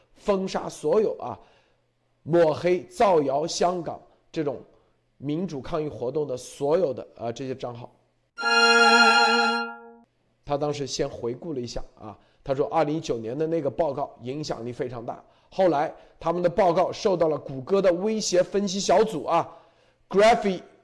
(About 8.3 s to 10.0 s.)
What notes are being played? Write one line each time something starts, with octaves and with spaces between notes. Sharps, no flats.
A#3 G#5 F6